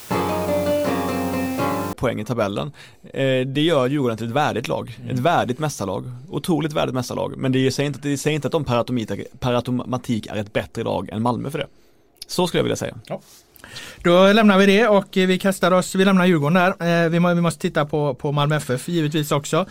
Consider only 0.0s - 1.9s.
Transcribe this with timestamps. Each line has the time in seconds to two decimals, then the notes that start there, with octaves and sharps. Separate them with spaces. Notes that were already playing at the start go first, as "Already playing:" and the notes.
0.11 F#2 C#3 F3 A#3 A4
0.29 D#4
0.48 D4
0.66 D4
0.84 F#2 C#3 F3 A#3 C4
1.08 C4
1.33 C4
1.58 G2 D3 F3 C#4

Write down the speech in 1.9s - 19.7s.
poäng i tabellen. Eh, det gör Djurgården till ett värdigt lag, mm. ett värdigt mästarlag. Otroligt värdigt mästarlag. Men det säger inte, det säger inte att de per automatik är ett bättre lag än Malmö för det. Så skulle jag vilja säga. Ja. Då lämnar vi det och vi kastar oss, vi lämnar Djurgården där. Eh, vi, vi, måste titta på, på Malmö FF givetvis också.